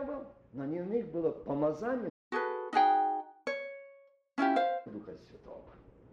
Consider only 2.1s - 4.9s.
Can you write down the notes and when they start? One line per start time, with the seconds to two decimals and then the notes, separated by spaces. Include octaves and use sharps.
2.32 F#4 G#4 A4 B4
2.73 D#4 F#4 G#4 G5
3.47 C#5
4.38 C#4 E4 F4 G4
4.56 C5 F5